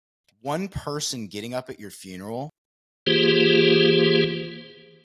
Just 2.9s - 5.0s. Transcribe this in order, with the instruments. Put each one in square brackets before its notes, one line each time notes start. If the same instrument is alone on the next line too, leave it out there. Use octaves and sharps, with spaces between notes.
[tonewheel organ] E3 A#3 F4 G4 G#4 C5